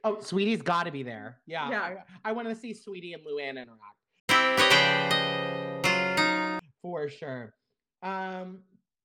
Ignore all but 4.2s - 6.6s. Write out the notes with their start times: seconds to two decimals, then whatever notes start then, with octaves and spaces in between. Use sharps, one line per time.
4.29 C4 E4 G4
4.57 G4 B4 C#5 D#5
4.70 C#3 F3 B4 C5 D5 G5
5.11 D#5
5.84 F#3 F4
6.17 D#4